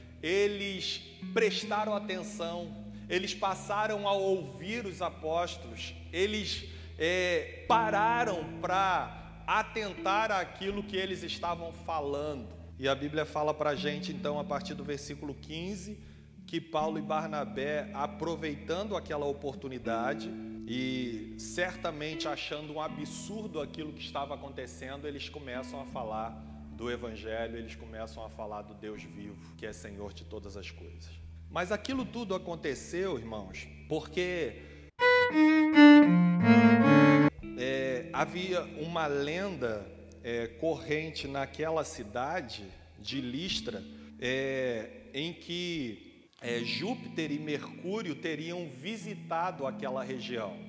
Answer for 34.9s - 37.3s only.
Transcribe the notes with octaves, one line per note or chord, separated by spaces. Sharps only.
B4
D#4
D4
F3
A2 A#3
D3 C#4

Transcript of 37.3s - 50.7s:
é, havia uma lenda é, corrente naquela cidade de Listra, é, em que é, Júpiter e Mercúrio teriam visitado aquela região.